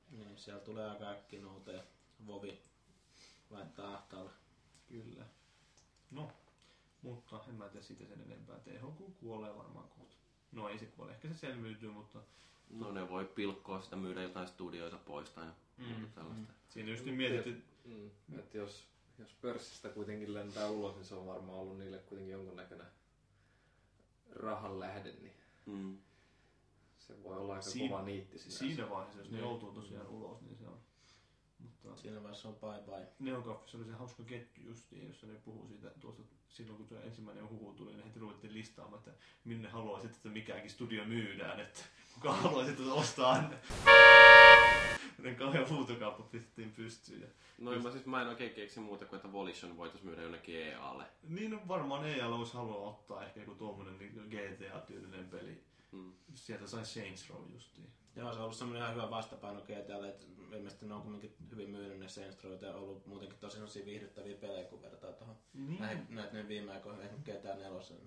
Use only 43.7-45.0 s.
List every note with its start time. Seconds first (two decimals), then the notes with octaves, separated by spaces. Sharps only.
43.86 A#4 C#5 D5